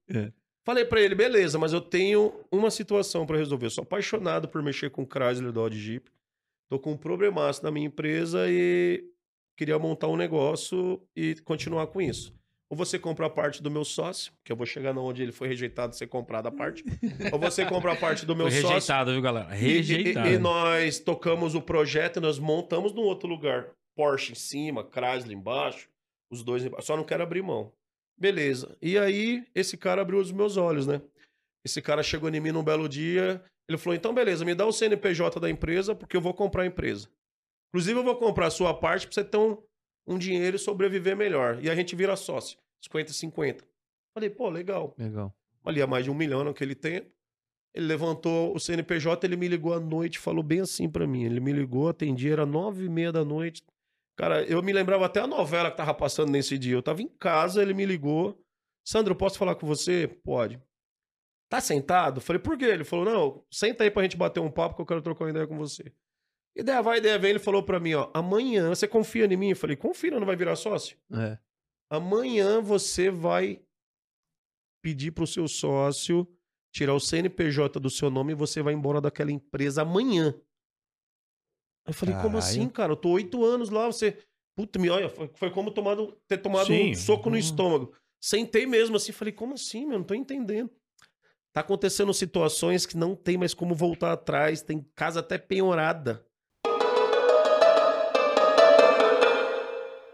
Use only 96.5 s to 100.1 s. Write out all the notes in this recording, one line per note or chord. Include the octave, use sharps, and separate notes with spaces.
G#4 A#4
A4 B4
A4 B4
B4 C#5
C#5 D#5
C#5 D#5
D5 E5
C#5 D#5
C5 D5
C#5 D#5
D5 E5
C5 D5
A4 B4
A#4 C5